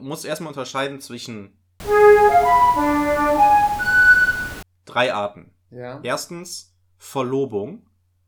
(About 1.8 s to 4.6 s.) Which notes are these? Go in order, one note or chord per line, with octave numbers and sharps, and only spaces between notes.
G#4
F5
B5
D4
G#5
F#6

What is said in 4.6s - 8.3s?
drei Arten. Ja. Erstens Verlobung.